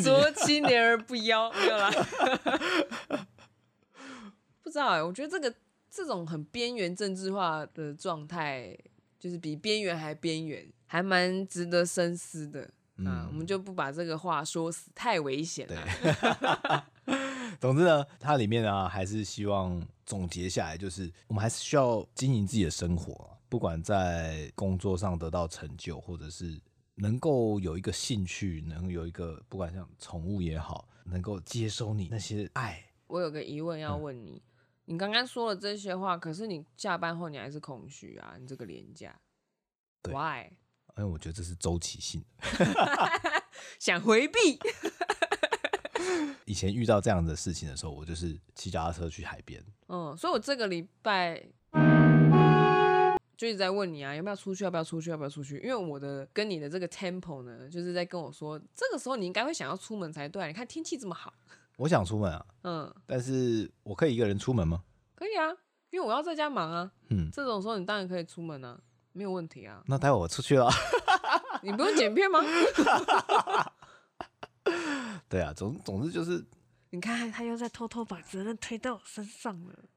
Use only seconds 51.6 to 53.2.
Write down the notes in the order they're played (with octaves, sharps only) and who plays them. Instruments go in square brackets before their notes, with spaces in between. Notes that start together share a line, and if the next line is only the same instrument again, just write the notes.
[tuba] D#2 [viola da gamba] D3 E3 B3 [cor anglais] D#4
[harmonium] F#4 [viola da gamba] G#4 [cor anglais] G#5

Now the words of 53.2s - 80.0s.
就一直在问你啊，要不要出去？要不要出去？要不要出去？因为我的跟你的这个 tempo 呢，就是在跟我说，这个时候你应该会想要出门才对啊。你看天气这么好，我想出门啊。嗯，但是我可以一个人出门吗？可以啊，因为我要在家忙啊。嗯，这种时候你当然可以出门啊，没有问题啊。那待会我出去了，你不用剪片吗？对啊，总总之就是，你看他又在偷偷把责任推到我身上了。